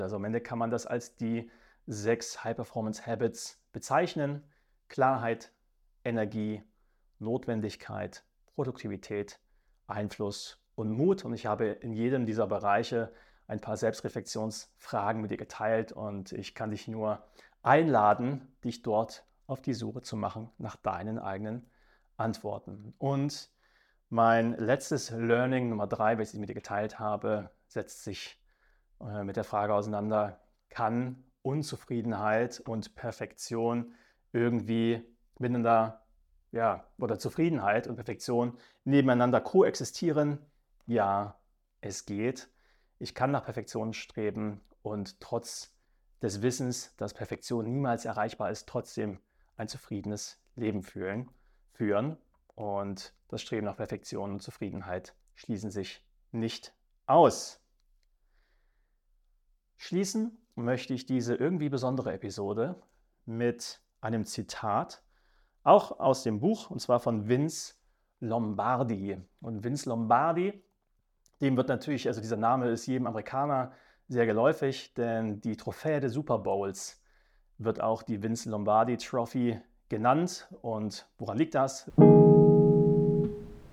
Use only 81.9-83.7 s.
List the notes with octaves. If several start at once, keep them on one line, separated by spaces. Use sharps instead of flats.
D3 D#3 F3 A#3 D#4 G#4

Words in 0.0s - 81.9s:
Also am Ende kann man das als die sechs High Performance Habits bezeichnen. Klarheit, Energie, Notwendigkeit, Produktivität, Einfluss und Mut. Und ich habe in jedem dieser Bereiche ein paar Selbstreflexionsfragen mit dir geteilt und ich kann dich nur einladen, dich dort auf die Suche zu machen nach deinen eigenen Antworten. Und mein letztes Learning Nummer drei, welches ich mit dir geteilt habe, setzt sich äh, mit der Frage auseinander, kann Unzufriedenheit und Perfektion irgendwie miteinander, ja, oder Zufriedenheit und Perfektion nebeneinander koexistieren? Ja, es geht. Ich kann nach Perfektion streben und trotz des Wissens, dass Perfektion niemals erreichbar ist, trotzdem ein zufriedenes Leben fühlen, führen. Und das Streben nach Perfektion und Zufriedenheit schließen sich nicht aus. Schließen möchte ich diese irgendwie besondere Episode mit einem Zitat, auch aus dem Buch, und zwar von Vince Lombardi. Und Vince Lombardi, dem wird natürlich, also dieser Name ist jedem Amerikaner sehr geläufig, denn die Trophäe des Super Bowls wird auch die Vince Lombardi Trophy genannt. Und woran liegt das?